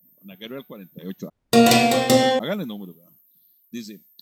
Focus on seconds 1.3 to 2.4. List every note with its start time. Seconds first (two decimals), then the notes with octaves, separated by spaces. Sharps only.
1.53 A#3
1.66 B3
1.71 A#3
1.91 C4
2.10 C4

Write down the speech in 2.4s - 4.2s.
Háganle número. Dice,